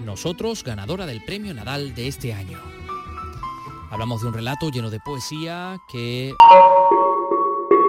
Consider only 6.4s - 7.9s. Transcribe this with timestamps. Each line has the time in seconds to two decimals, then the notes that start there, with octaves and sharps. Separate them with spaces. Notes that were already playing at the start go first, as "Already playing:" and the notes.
Already playing: A#5 C#6
6.51 C#5
6.91 G4
7.31 G4
7.71 G4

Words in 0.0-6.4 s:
Nosotros, ganadora del Premio Nadal de este año. Hablamos de un relato lleno de poesía que